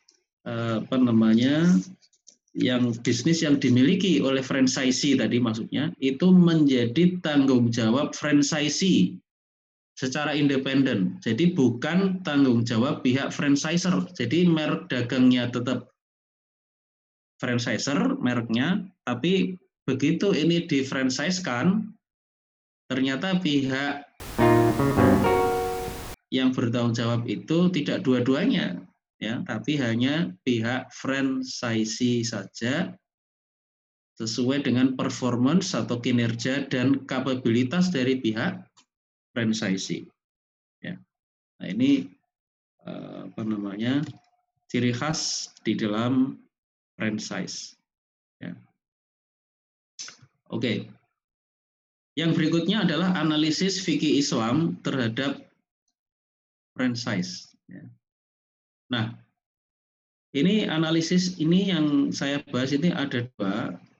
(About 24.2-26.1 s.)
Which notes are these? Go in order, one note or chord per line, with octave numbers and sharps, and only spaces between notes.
A#2 D#4 F4
C#3
G2 B2 C4 C#4
F#4 A#4